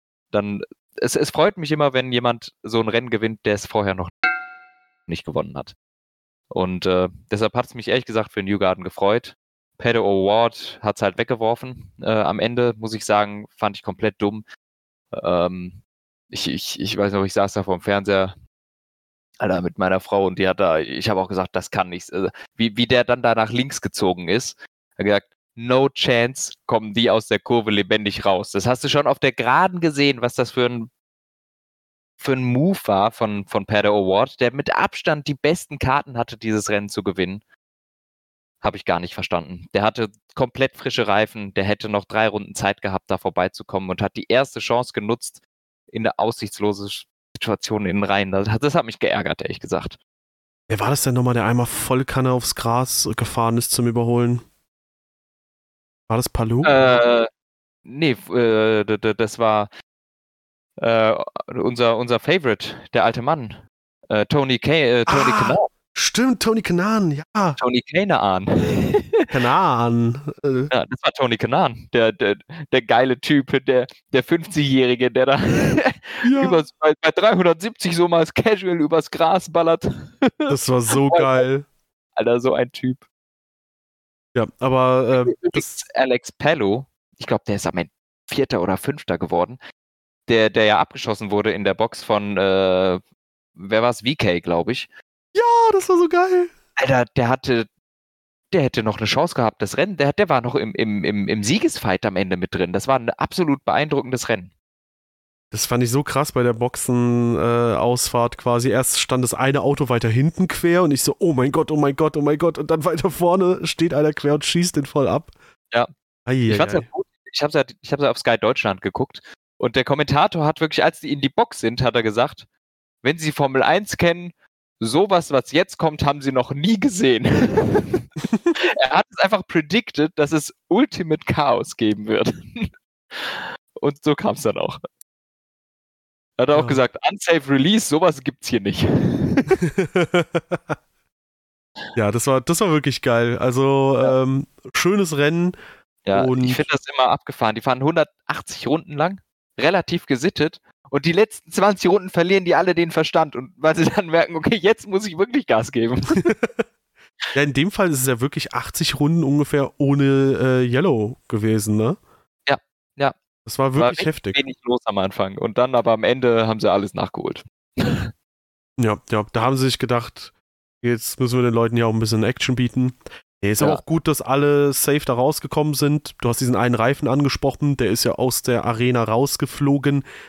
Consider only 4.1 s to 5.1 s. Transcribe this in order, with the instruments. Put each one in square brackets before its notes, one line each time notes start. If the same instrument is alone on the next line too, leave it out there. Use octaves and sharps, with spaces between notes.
[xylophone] F#5 F6 G6 C7 C#7 E7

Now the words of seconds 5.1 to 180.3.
nicht gewonnen hat. Und äh, deshalb hat es mich ehrlich gesagt für Newgarden gefreut. Pedro Award hat es halt weggeworfen. Äh, am Ende, muss ich sagen, fand ich komplett dumm. Ähm, ich, ich, ich weiß noch, ich saß da vorm Fernseher, Alter, mit meiner Frau und die hat da, ich habe auch gesagt, das kann nichts. Also, wie, wie der dann da nach links gezogen ist, hat gesagt, no chance kommen die aus der Kurve lebendig raus. Das hast du schon auf der Geraden gesehen, was das für ein für ein Move war von, von Pedro Award, der mit Abstand die besten Karten hatte, dieses Rennen zu gewinnen. Habe ich gar nicht verstanden. Der hatte komplett frische Reifen, der hätte noch drei Runden Zeit gehabt, da vorbeizukommen und hat die erste Chance genutzt in der aussichtslosen Situation in den Reihen. Das, das hat mich geärgert, ehrlich gesagt. Wer war das denn nochmal, der einmal voll Kanne aufs Gras gefahren ist zum Überholen? War das Palou? Äh, nee, äh, das war äh, unser, unser Favorite, der alte Mann. Äh, Tony, K äh, Tony ah. Stimmt, Tony Kanaan, ja. Tony Kanaan. Kanaan. Äh. Ja, das war Tony Kanaan, der, der, der geile Typ, der, der 50-Jährige, der da ja. übers, bei, bei 370 so mal casual übers Gras ballert. Das war so geil. Alter, so ein Typ. Ja, aber äh, das Alex Pello, ich glaube, der ist am Ende Vierter oder Fünfter geworden, der, der ja abgeschossen wurde in der Box von, äh, wer war es, VK, glaube ich. Ja, das war so geil. Alter, der hatte, der hätte noch eine Chance gehabt, das Rennen, der, der war noch im, im, im, im Siegesfight am Ende mit drin. Das war ein absolut beeindruckendes Rennen. Das fand ich so krass bei der Boxenausfahrt äh, quasi. Erst stand das eine Auto weiter hinten quer und ich so, oh mein Gott, oh mein Gott, oh mein Gott. Und dann weiter vorne steht einer quer und schießt den voll ab. Ja. Ai, ich fand's ja gut. Ich habe ja, ich hab's ja auf Sky Deutschland geguckt und der Kommentator hat wirklich, als die in die Box sind, hat er gesagt, wenn Sie Formel 1 kennen, sowas, was jetzt kommt, haben sie noch nie gesehen. er hat es einfach predicted, dass es Ultimate Chaos geben wird. Und so kam es dann auch. Hat er ja. auch gesagt, unsafe release, sowas gibt's hier nicht. ja, das war, das war wirklich geil. Also, ja. ähm, schönes Rennen. Ja, und ich finde das immer abgefahren. Die fahren 180 Runden lang, relativ gesittet. Und die letzten 20 Runden verlieren die alle den Verstand. Und weil sie dann merken, okay, jetzt muss ich wirklich Gas geben. ja, in dem Fall ist es ja wirklich 80 Runden ungefähr ohne äh, Yellow gewesen, ne? Ja, ja. Das war wirklich war heftig. wenig los am Anfang. Und dann aber am Ende haben sie alles nachgeholt. ja, ja, da haben sie sich gedacht, jetzt müssen wir den Leuten ja auch ein bisschen Action bieten. Ja, ist ja. auch gut, dass alle safe da rausgekommen sind. Du hast diesen einen Reifen angesprochen, der ist ja aus der Arena rausgeflogen